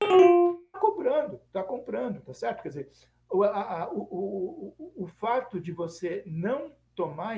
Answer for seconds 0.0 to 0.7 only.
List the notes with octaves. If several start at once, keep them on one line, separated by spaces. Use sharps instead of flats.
G#4
F#4
F4